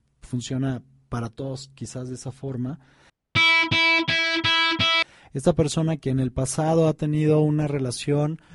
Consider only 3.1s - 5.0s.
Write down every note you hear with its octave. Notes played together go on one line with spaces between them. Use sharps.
E4
E4
E4
E4
E4